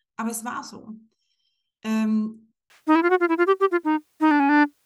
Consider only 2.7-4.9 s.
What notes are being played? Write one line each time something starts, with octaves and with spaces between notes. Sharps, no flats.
D#4
E4
F4
F#4
F4
E4
F4
G4
G4
F4
D#4
D#4
D4
C#4
D4